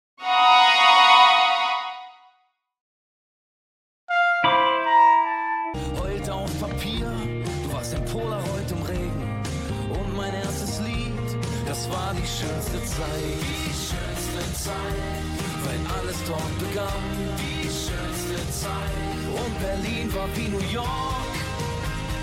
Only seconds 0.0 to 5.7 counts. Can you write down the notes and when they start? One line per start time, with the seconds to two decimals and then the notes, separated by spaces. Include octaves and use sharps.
0.24 F5 F#5 A#5 B5 C#6 D#6
4.10 F5
4.44 E4 C5 B5 D6
4.86 A#5
5.25 A5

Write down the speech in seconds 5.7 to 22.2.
heulte auf Papier. Du warst im Polaroid im Regen. Und mein erstes Lied, das war die schönste Zeit. Die schönste Zeit, weil alles dort begann. Die schönste Zeit. Und Berlin war wie New York,